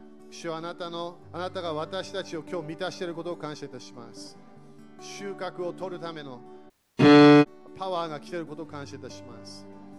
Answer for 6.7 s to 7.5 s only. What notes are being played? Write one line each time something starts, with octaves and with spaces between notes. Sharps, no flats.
D3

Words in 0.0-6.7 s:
主よあなたのあなたが私たちを今日満たしていることを感謝いたします。収穫を取るための